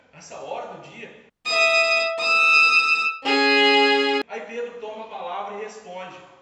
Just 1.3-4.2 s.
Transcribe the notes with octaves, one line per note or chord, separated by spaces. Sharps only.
E5 D#6
D#6 E6
C#4 G#4